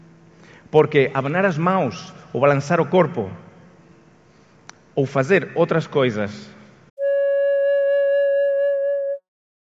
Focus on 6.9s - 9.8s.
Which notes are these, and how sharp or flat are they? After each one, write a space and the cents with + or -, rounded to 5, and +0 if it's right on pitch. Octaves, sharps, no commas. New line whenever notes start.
C#5 +15